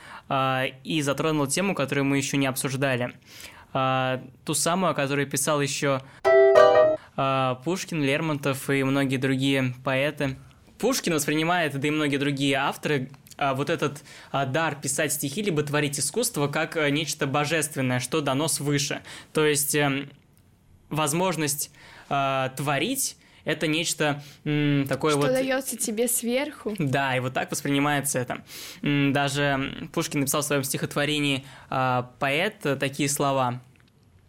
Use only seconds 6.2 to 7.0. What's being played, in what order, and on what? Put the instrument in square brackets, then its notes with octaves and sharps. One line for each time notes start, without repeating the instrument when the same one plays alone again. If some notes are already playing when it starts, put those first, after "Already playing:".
[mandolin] G4 [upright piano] E5
[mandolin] B4 D5 G5 [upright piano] D#5
[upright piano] D#5